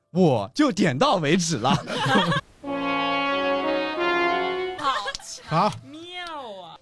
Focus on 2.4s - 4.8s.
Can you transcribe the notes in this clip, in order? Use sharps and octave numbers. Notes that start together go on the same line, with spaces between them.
A#2 F3 C#4
G#2 F#3
D#4
F#2 C#3 F3 F4
F#4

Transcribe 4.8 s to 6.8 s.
好，妙啊！